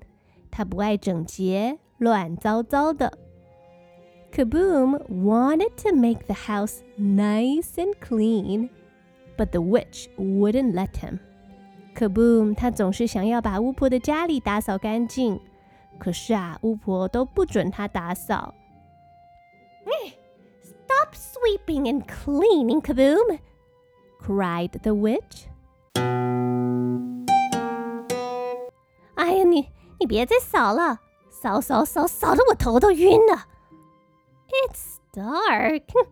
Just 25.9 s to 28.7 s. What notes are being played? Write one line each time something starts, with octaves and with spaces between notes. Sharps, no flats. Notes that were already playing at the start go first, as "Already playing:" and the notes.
B2
G5
A#3
B3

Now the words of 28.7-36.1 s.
哎呀，你你别再扫了，扫扫扫扫的我头都晕了。It's dark.